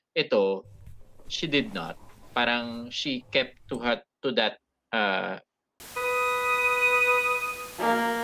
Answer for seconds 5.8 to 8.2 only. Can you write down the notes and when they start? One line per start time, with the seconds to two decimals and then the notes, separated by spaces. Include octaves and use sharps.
5.97 B4 D#6
7.79 A#3